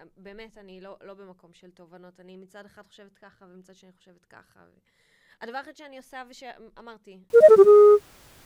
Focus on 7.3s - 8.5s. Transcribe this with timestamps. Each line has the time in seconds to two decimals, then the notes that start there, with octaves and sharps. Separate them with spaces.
7.34 A#4
7.42 D#5
7.50 A4
7.57 G4
7.65 G#4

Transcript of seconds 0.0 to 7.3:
באמת, אני לא, לא במקום של תובנות. אני מצד אחד חושבת ככה, ומצד שני חושבת ככה. ו... הדבר היחיד שאני עושה, ושאמרתי,